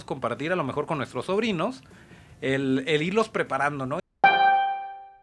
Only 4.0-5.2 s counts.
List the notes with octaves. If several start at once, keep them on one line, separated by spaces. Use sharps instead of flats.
G5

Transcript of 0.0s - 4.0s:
compartir a lo mejor con nuestros sobrinos. El, el, irlos preparando, ¿no?